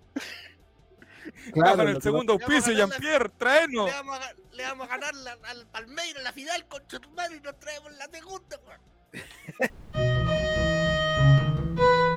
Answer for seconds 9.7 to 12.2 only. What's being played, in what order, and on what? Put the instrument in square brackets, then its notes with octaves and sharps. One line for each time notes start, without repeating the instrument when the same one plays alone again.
[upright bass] B2 [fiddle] D#5
[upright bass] E3
[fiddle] D#5
[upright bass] F#3
E3
D#3
C#3
D#3
E3
[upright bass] E3 [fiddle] B4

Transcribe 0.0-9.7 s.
Claro, en lo el segundo auspicio, Jean-Pierre, tráenos. Le vamos, a, ga- le vamos a ganar la- al Palmeiras la final con Chetumal y nos traemos la segunda, weón.